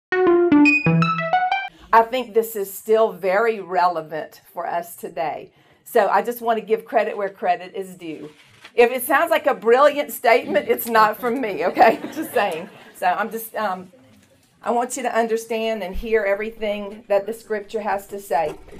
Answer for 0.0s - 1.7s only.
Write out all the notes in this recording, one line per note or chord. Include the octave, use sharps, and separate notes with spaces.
F#4
F4
D4
D#7
E3
E6
E5
F#5
G5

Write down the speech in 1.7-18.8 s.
I think this is still very relevant for us today. So I just want to give credit where credit is due. If it sounds like a brilliant statement, it's not from me, okay? just saying. So I'm just um, I want you to understand and hear everything that the scripture has to say.